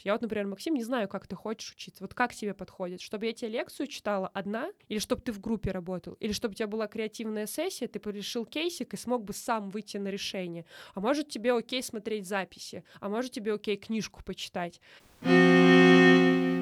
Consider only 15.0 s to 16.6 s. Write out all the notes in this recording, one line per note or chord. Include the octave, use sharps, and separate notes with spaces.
F3 C4 F#4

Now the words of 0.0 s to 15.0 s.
Я вот, например, Максим, не знаю, как ты хочешь учиться. Вот как тебе подходит? Чтобы я тебе лекцию читала одна, или чтобы ты в группе работал, или чтобы у тебя была креативная сессия, ты решил кейсик и смог бы сам выйти выйти на решение. А может тебе окей смотреть записи, а может тебе окей книжку почитать.